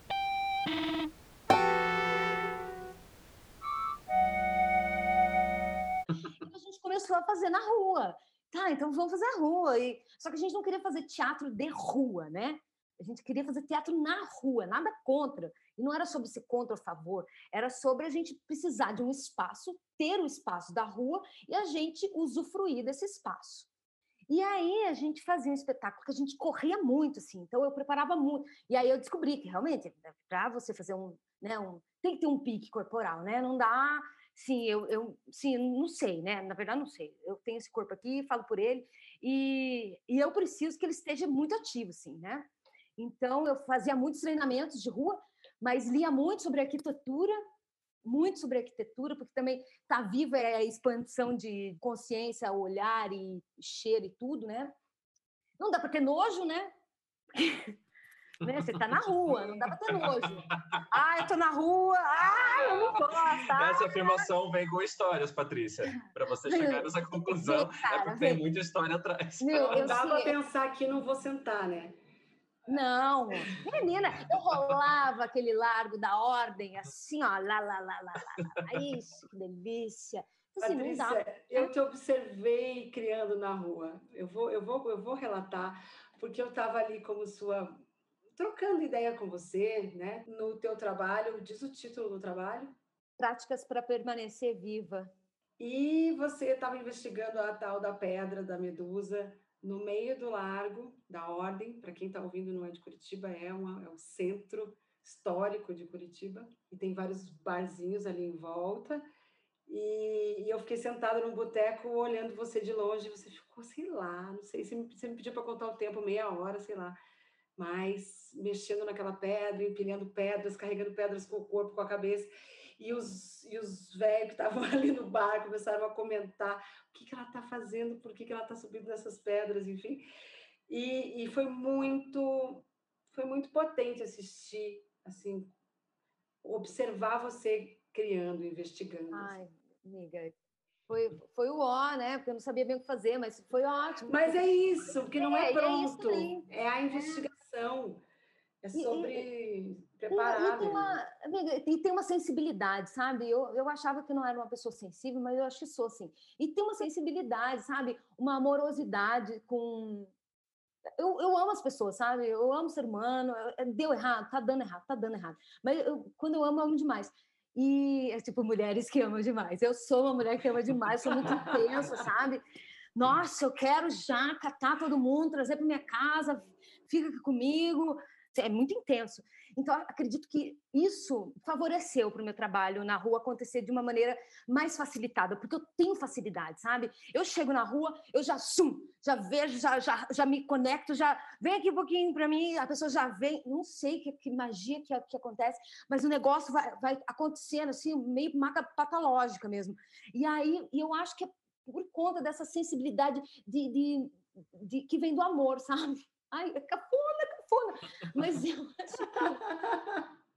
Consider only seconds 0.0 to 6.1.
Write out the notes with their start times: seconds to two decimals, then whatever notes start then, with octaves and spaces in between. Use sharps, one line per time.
0.11 G5
0.67 D#4 E4
1.50 F3 F#4 G4 A4 B4 G5 A5
3.62 C#6 D6 E6
4.09 C#2 F#3 D#5 F#5